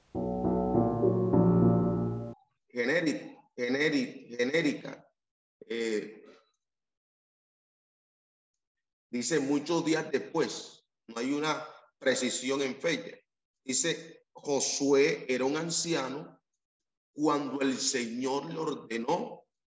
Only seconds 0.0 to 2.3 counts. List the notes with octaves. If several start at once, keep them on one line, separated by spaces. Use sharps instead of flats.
B1
B1
A#2
F#3
A#1
A#2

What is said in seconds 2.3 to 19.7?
genérica. genérica eh, dice muchos días después, no hay una precisión en fecha. Dice, Josué era un anciano cuando el Señor le ordenó